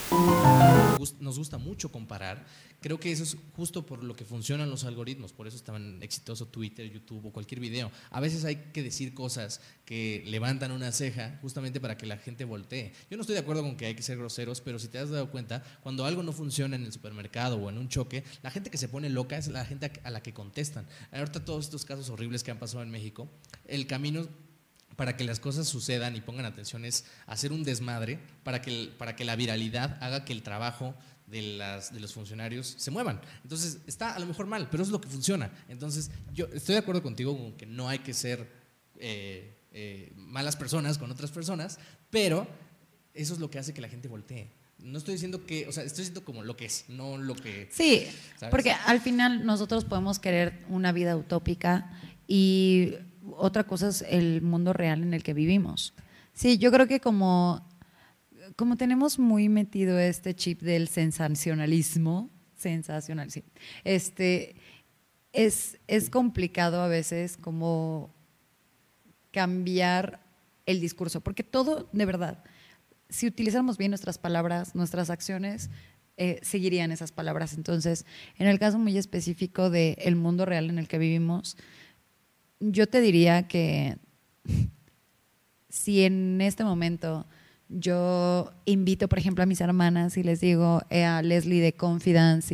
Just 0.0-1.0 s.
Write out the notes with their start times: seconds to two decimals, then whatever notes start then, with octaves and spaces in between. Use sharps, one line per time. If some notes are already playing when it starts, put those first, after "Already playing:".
0.12 F3 B5
0.27 G#2 C6
0.43 C3 A5
0.60 E2 F5
0.69 B4
0.75 G#3 A4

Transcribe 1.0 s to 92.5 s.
nos gusta mucho comparar, creo que eso es justo por lo que funcionan los algoritmos, por eso es tan exitoso Twitter, YouTube o cualquier video. A veces hay que decir cosas que levantan una ceja justamente para que la gente voltee. Yo no estoy de acuerdo con que hay que ser groseros, pero si te has dado cuenta, cuando algo no funciona en el supermercado o en un choque, la gente que se pone loca es la gente a la que contestan. Ahorita todos estos casos horribles que han pasado en México, el camino para que las cosas sucedan y pongan atención es hacer un desmadre para que, para que la viralidad haga que el trabajo de, las, de los funcionarios se muevan. Entonces, está a lo mejor mal, pero es lo que funciona. Entonces, yo estoy de acuerdo contigo con que no hay que ser eh, eh, malas personas con otras personas, pero eso es lo que hace que la gente voltee. No estoy diciendo que, o sea, estoy diciendo como lo que es, no lo que... Sí, ¿Sabes? porque al final nosotros podemos querer una vida utópica y otra cosa es el mundo real en el que vivimos. Sí, yo creo que como, como tenemos muy metido este chip del sensacionalismo, sensacional, sí, este, es, es complicado a veces como cambiar el discurso, porque todo, de verdad, si utilizamos bien nuestras palabras, nuestras acciones, eh, seguirían esas palabras. Entonces, en el caso muy específico del mundo real en el que vivimos, yo te diría que si en este momento yo invito, por ejemplo, a mis hermanas y les digo eh, a Leslie de Confidence